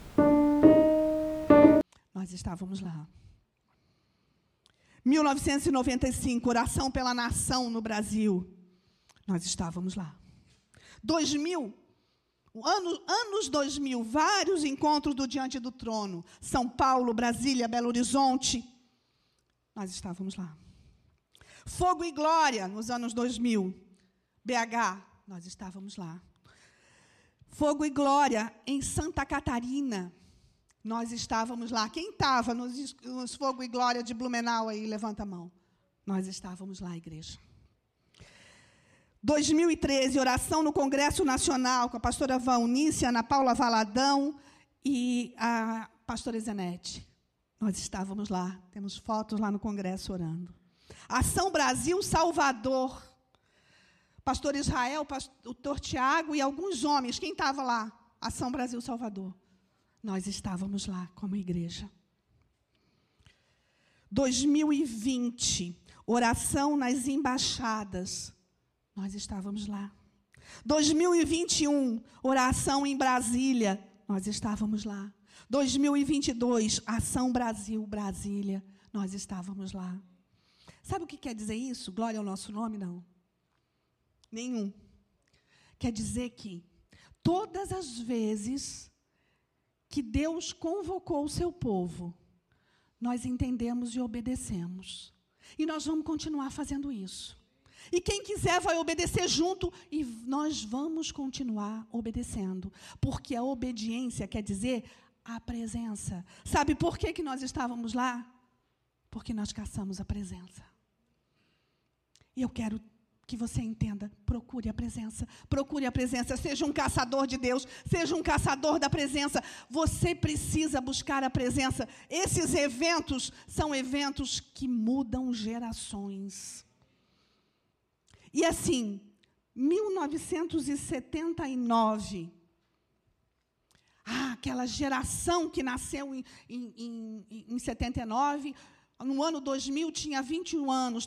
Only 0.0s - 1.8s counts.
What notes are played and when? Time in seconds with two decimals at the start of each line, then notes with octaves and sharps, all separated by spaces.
0.18 D4
0.63 D#4
1.50 D4
1.63 D#4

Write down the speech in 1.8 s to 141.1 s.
Nós estávamos lá. 1995, oração pela nação no Brasil. Nós estávamos lá. 2000, ano, anos 2000, vários encontros do Diante do Trono. São Paulo, Brasília, Belo Horizonte. Nós estávamos lá. Fogo e Glória, nos anos 2000. BH, nós estávamos lá. Fogo e Glória, em Santa Catarina. Nós estávamos lá. Quem estava nos, nos Fogo e Glória de Blumenau aí? Levanta a mão. Nós estávamos lá, igreja. 2013, oração no Congresso Nacional com a pastora Valnice, Ana Paula Valadão e a pastora Zenete. Nós estávamos lá, temos fotos lá no Congresso orando. Ação Brasil Salvador. Pastor Israel, pastor Tiago e alguns homens. Quem estava lá? Ação Brasil Salvador. Nós estávamos lá como igreja. 2020, oração nas embaixadas. Nós estávamos lá. 2021, oração em Brasília. Nós estávamos lá. 2022, Ação Brasil, Brasília. Nós estávamos lá. Sabe o que quer dizer isso? Glória ao nosso nome? Não. Nenhum. Quer dizer que todas as vezes que Deus convocou o seu povo, nós entendemos e obedecemos. E nós vamos continuar fazendo isso. E quem quiser vai obedecer junto e nós vamos continuar obedecendo. Porque a obediência quer dizer a presença. Sabe por que, que nós estávamos lá? Porque nós caçamos a presença. E eu quero que você entenda, procure a presença, procure a presença, seja um caçador de Deus, seja um caçador da presença, você precisa buscar a presença. Esses eventos são eventos que mudam gerações. E assim, 1979, ah, aquela geração que nasceu em, em, em, em 79, no ano 2000 tinha 21 anos.